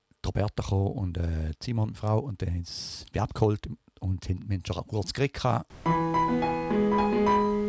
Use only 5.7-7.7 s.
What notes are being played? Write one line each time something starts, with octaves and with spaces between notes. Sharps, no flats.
E3 B5
B5
B3
G#5
G#3
B5
G#5
G#3
B5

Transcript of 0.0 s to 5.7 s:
Roberta gekommen und äh, Simon, Frau, und dann haben sie mich abgeholt und haben, wir schon kurz geredet